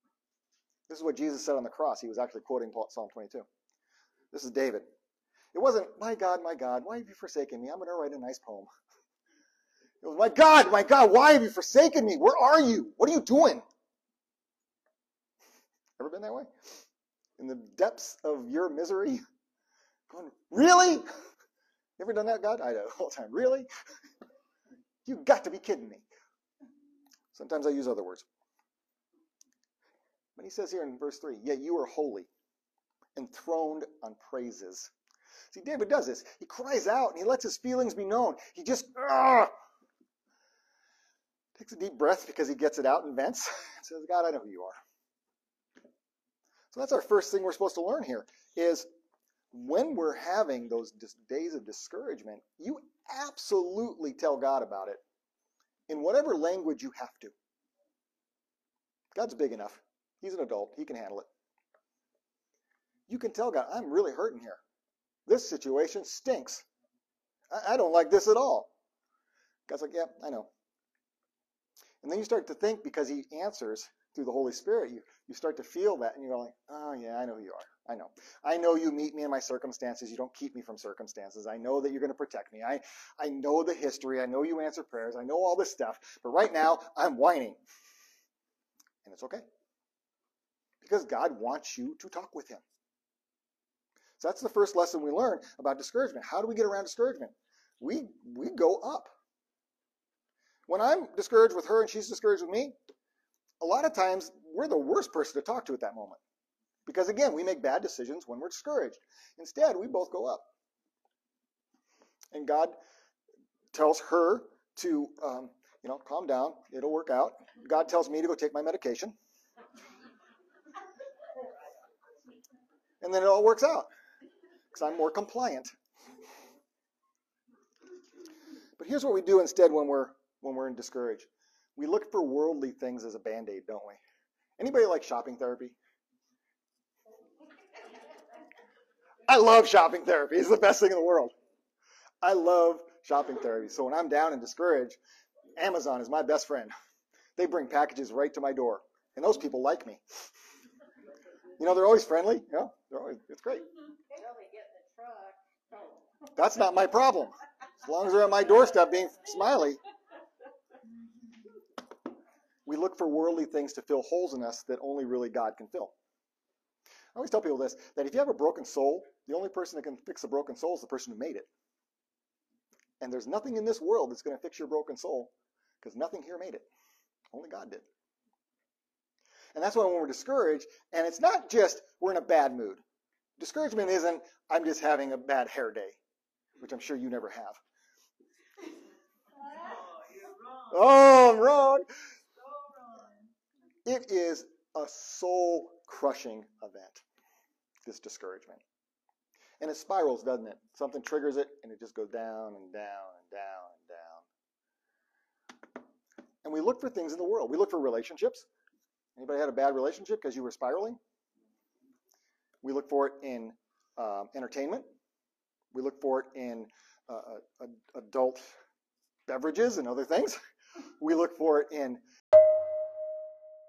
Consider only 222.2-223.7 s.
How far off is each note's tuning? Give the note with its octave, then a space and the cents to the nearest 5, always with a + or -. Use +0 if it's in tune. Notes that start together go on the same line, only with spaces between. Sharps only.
D#5 +0